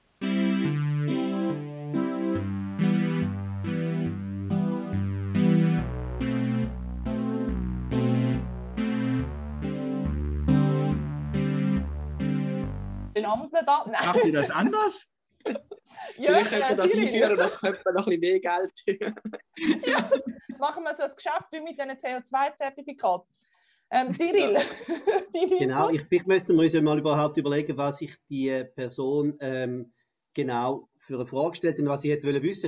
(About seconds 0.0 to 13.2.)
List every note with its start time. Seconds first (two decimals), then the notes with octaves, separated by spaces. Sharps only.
0.21 G3 C4 E4
0.65 D3
1.08 G3 C4 E4
1.50 D3
1.94 G3 C4 E4
2.35 G2
2.79 E3 G3 B3
3.22 G2
3.64 E3 G3 B3
4.06 G2
4.50 E3 G3 B3
4.93 G2
5.34 E3 G3 B3
5.78 B1
6.20 B2 A3 C4
6.63 B1
7.05 B2 A3 C4
7.48 B1
7.91 B2 A3 C4
8.34 B1
8.77 B2 A3 C4
9.19 D2
9.62 D3 G3 C4
10.05 D2
10.48 D3 G3 C4
10.91 D2
11.34 D3 G3 C4
11.76 D2
12.20 D3 G3 C4
12.62 G1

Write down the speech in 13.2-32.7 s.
benamseln. Da. Nein, Macht ihr das anders? Vielleicht könnte man das einführen, dann könnte man noch ein bisschen mehr Geld. ja, machen wir so ein Geschäft wie mit diesen CO2-Zertifikaten. Ähm, Cyril, Genau, ich, vielleicht müssten wir uns ja mal überhaupt überlegen, was sich die Person ähm, genau für eine Frage stellt und was hätte wollen wissen.